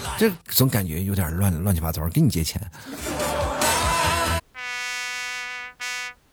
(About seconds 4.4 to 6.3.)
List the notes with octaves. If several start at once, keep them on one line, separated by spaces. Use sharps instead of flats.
B3
B3